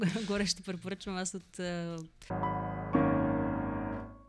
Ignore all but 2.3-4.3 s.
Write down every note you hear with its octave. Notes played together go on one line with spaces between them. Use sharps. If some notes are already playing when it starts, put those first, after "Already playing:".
Already playing: G#1 G#2 F#3
B5
G#1 F#2 D#3 A#3 C#4 C#6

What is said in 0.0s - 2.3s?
Горе ще препоръчвам. Аз от а,